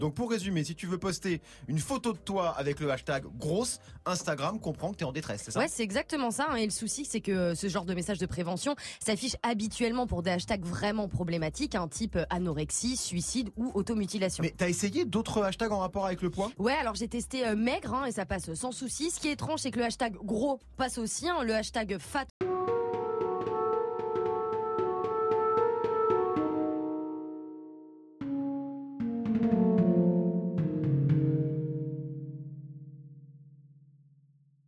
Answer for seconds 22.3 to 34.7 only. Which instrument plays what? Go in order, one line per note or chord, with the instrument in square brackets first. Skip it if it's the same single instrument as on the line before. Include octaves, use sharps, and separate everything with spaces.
[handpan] F#4
A#4
A4
F#4
F#4
A4
A#4
A4
F#4
A4
A4
F#4
A4
A4
A#4
A4
F#4
D#4
C#4
A#3
A3
A#3
A3
F#3
F3
D#3
C#3
D#3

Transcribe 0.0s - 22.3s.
Donc pour résumer, si tu veux poster une photo de toi avec le hashtag grosse, Instagram comprend que t'es en détresse, c'est ça Ouais, c'est exactement ça. hein. Et le souci, c'est que euh, ce genre de message de prévention s'affiche habituellement pour des hashtags vraiment problématiques, un type euh, anorexie, suicide ou automutilation. Mais t'as essayé d'autres hashtags en rapport avec le poids? Ouais, alors j'ai testé euh, maigre hein, et ça passe sans souci. Ce qui est étrange, c'est que le hashtag gros passe aussi, hein, le hashtag fat